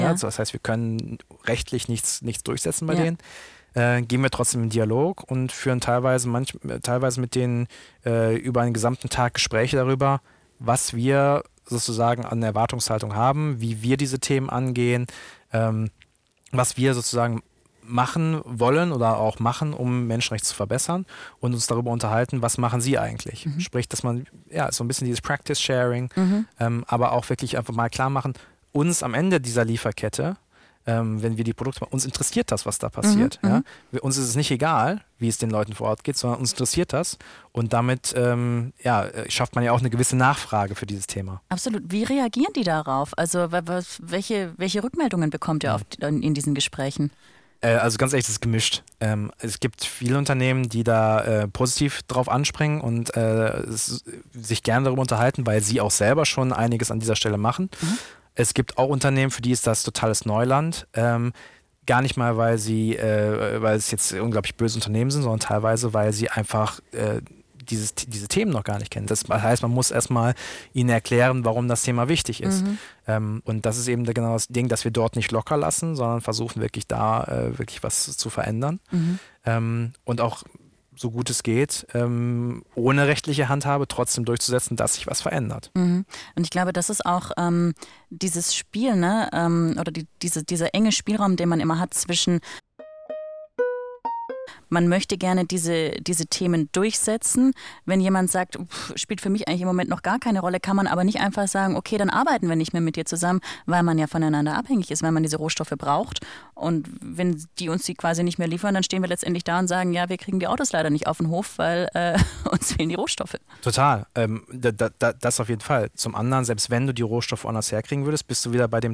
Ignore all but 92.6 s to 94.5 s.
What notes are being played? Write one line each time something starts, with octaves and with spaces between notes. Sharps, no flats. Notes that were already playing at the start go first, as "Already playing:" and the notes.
D#5
D#5
B4
A#5
C5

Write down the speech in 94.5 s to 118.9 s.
man möchte gerne diese, diese Themen durchsetzen. Wenn jemand sagt, pff, spielt für mich eigentlich im Moment noch gar keine Rolle, kann man aber nicht einfach sagen, okay, dann arbeiten wir nicht mehr mit dir zusammen, weil man ja voneinander abhängig ist, weil man diese Rohstoffe braucht. Und wenn die uns die quasi nicht mehr liefern, dann stehen wir letztendlich da und sagen, ja, wir kriegen die Autos leider nicht auf den Hof, weil äh, uns fehlen die Rohstoffe. Total. Ähm, da, da, das auf jeden Fall. Zum anderen, selbst wenn du die Rohstoffe anders herkriegen würdest, bist du wieder bei dem